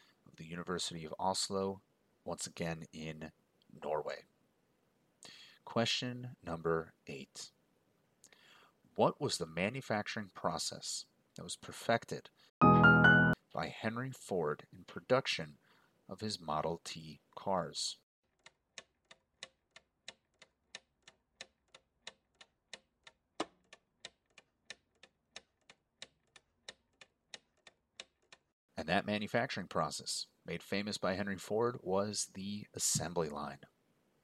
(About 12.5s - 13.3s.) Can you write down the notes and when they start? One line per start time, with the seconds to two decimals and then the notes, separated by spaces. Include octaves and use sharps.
12.61 E2 B2 G#3 D#6
12.84 F6
13.04 F#6